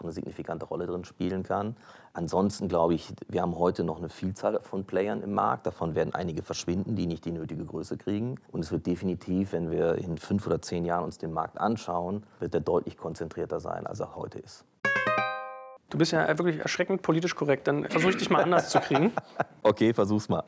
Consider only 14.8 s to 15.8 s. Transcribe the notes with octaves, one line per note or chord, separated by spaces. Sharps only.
C#5
C5
D#5
G5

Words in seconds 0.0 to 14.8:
eine signifikante Rolle drin spielen kann. Ansonsten glaube ich, wir haben heute noch eine Vielzahl von Playern im Markt. Davon werden einige verschwinden, die nicht die nötige Größe kriegen. Und es wird definitiv, wenn wir in fünf oder zehn Jahren uns den Markt anschauen, wird er deutlich konzentrierter sein, als er heute ist.